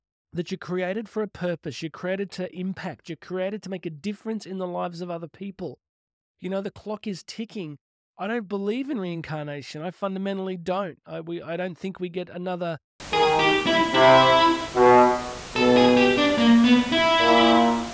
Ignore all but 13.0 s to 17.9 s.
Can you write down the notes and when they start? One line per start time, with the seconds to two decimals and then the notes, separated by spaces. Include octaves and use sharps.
13.12 D#3 G#4
13.39 G4
13.67 E4
13.94 C3 E4
14.75 B2
15.56 B2 A4
15.77 G#4
15.97 G4
16.18 D4
16.38 A#3
16.64 B3
16.92 E4
17.19 A#2